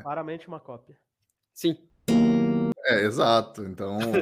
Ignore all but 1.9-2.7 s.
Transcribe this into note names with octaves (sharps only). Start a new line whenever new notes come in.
D#3 F#3 A#3 B3 E4 G4